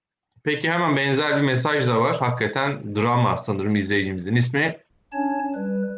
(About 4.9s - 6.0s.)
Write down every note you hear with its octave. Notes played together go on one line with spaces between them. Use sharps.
C#4 D4 C#5 A5
G3 B4